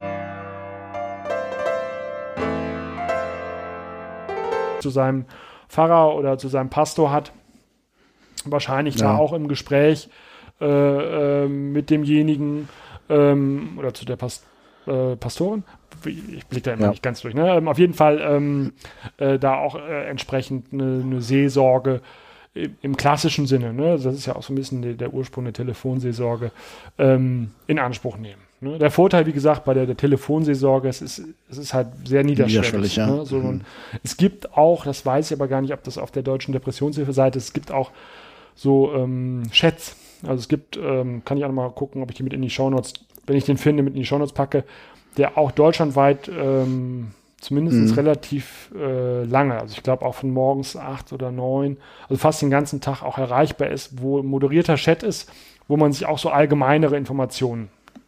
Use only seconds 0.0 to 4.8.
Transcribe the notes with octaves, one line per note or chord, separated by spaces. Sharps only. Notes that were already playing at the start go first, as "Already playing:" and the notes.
Already playing: G2 E3 D5 F5
D5 F5
D5
C5 E5
C5
D5
C5 E5
F2 E3 A3
F5
C5 E5
G4
A4
A#4
A4 C5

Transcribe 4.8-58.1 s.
zu seinem Pfarrer oder zu seinem Pastor hat, wahrscheinlich ja. da auch im Gespräch äh, äh, mit demjenigen ähm, oder zu der Past äh, Pastorin, ich blicke da immer ja. nicht ganz durch, ne? Ähm, auf jeden Fall ähm, äh, da auch äh, entsprechend eine, eine Seelsorge im klassischen Sinne, ne, das ist ja auch so ein bisschen der, der Ursprung der Telefonseelsorge, ähm, in Anspruch nehmen. Ne? Der Vorteil, wie gesagt, bei der, der Telefonseelsorge, es ist, es ist halt sehr niederschwellig. niederschwellig ja. ne? so, mhm. Es gibt auch, das weiß ich aber gar nicht, ob das auf der deutschen Depressionshilfe-Seite ist, es gibt auch so ähm, Chats. Also es gibt, ähm, kann ich auch noch mal gucken, ob ich die mit in die Shownotes, wenn ich den finde, mit in die Shownotes packe, der auch deutschlandweit ähm, Zumindest mhm. relativ äh, lange. Also ich glaube auch von morgens acht oder neun, also fast den ganzen Tag auch erreichbar ist, wo moderierter Chat ist, wo man sich auch so allgemeinere Informationen